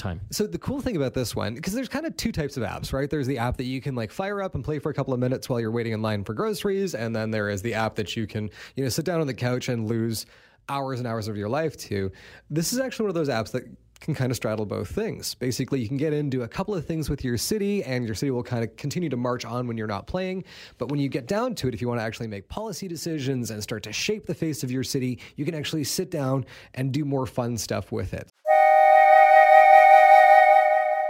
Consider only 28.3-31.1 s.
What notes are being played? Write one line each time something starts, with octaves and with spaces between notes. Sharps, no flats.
D#5 F#5 G5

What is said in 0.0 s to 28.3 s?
time. So the cool thing about this one, because there's kind of two types of apps, right? There's the app that you can like fire up and play for a couple of minutes while you're waiting in line for groceries, and then there is the app that you can, you know, sit down on the couch and lose hours and hours of your life to. This is actually one of those apps that can kind of straddle both things. Basically, you can get in, do a couple of things with your city, and your city will kind of continue to march on when you're not playing. But when you get down to it, if you want to actually make policy decisions and start to shape the face of your city, you can actually sit down and do more fun stuff with it.